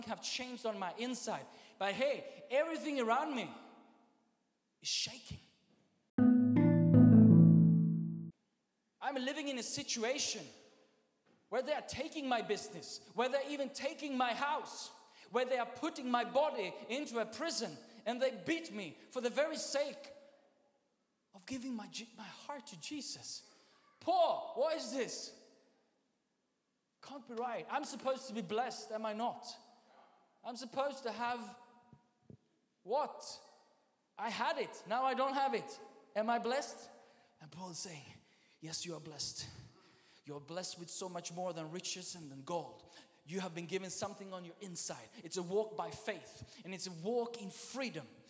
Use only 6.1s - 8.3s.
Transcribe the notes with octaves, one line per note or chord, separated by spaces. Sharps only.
A2 B3
E3 D4
A2 B3
A3
E3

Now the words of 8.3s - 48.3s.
I'm living in a situation where they are taking my business, where they're even taking my house, where they are putting my body into a prison and they beat me for the very sake of giving my, my heart to Jesus. Paul, what is this? Can't be right. I'm supposed to be blessed, am I not? I'm supposed to have what? I had it, now I don't have it. Am I blessed? And Paul is saying, Yes, you are blessed. You're blessed with so much more than riches and than gold. You have been given something on your inside. It's a walk by faith and it's a walk in freedom.